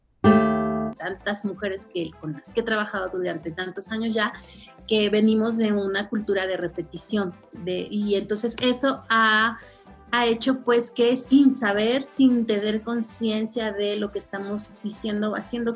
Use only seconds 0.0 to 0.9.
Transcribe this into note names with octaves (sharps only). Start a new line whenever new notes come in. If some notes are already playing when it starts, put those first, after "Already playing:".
D#2 A3 G4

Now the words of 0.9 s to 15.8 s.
tantas mujeres que, con las que he trabajado durante tantos años ya, que venimos de una cultura de repetición. De, y entonces eso ha ha hecho pues que sin saber, sin tener conciencia de lo que estamos diciendo o haciendo